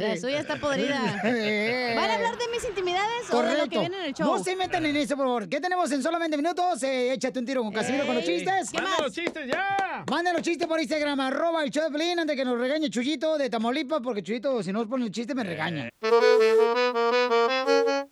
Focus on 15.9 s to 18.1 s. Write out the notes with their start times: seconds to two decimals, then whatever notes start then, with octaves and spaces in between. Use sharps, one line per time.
16.03 A3
16.09 A#3 A#4
16.20 B3 A4
16.39 A3
16.57 A#3
16.74 B3
16.94 A#3
17.11 B3
17.30 A#3
17.48 C4
17.66 C#4 A#4
17.85 C#4